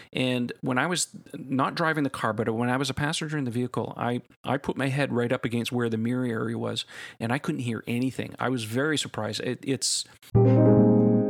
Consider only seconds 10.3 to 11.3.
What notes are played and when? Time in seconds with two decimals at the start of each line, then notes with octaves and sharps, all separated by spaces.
10.34 A#2 G3 A#3 C#4 G4
10.45 C4
10.56 D#4
10.66 G#3
10.76 A#2 G3 A#3 C#4